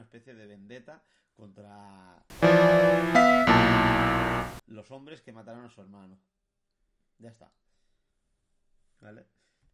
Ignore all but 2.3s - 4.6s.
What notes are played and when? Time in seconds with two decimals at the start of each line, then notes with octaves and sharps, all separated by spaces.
2.42 E3 F3 D5
3.15 B3 E5 F5 B6
3.47 B1 A#2 E4 A5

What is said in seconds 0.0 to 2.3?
especie de vendetta contra